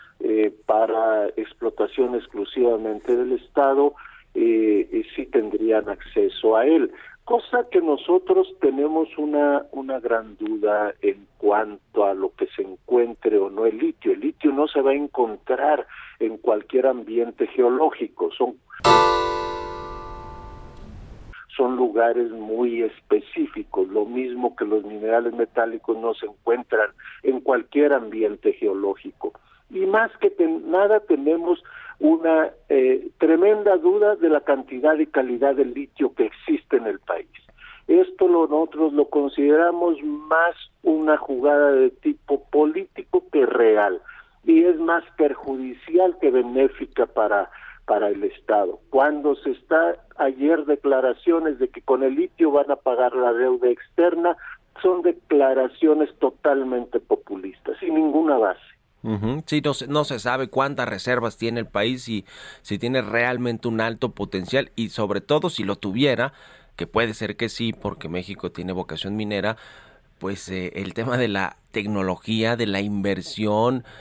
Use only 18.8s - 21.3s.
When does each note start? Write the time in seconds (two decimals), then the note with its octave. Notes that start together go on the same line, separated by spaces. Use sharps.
18.85 D4 F4 G4 A4 B4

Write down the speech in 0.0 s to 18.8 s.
eh, para explotación exclusivamente del Estado, eh, sí tendrían acceso a él. cosa que nosotros tenemos una, una gran duda en cuanto a lo que se encuentre o no el litio. El litio no se va a encontrar en cualquier ambiente geológico, son,